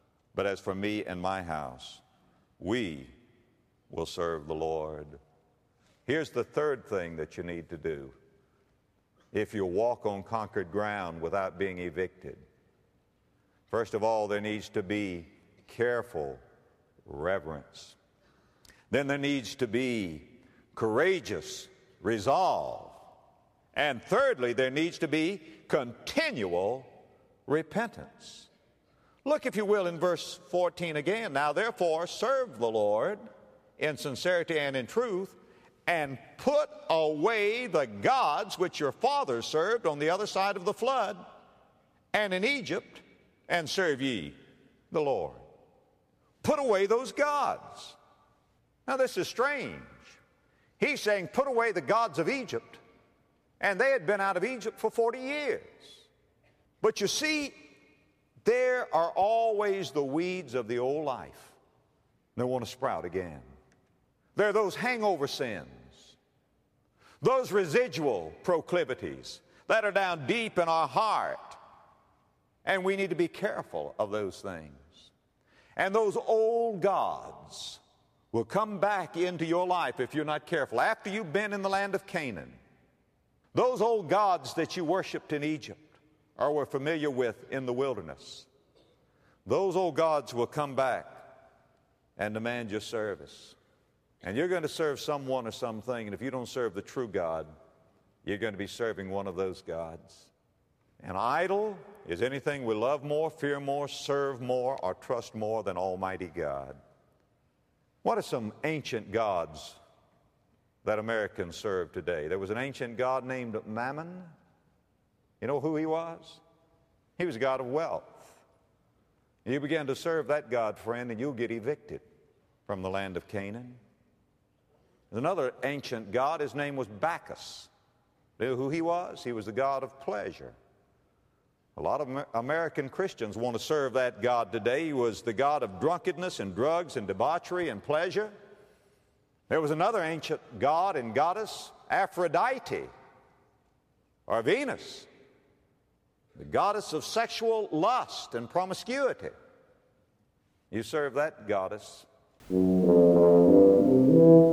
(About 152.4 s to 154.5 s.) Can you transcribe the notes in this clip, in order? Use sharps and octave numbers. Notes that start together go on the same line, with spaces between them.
F#2
F2
F2
G2
C3
E3